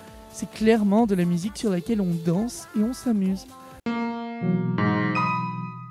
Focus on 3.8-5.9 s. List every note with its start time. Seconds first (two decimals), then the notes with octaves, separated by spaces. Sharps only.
3.86 A#3
4.41 B2 E3 F#3
4.78 G#2
5.15 B5 D#6 D#7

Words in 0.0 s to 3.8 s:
C'est clairement de la musique sur laquelle on danse et on s'amuse.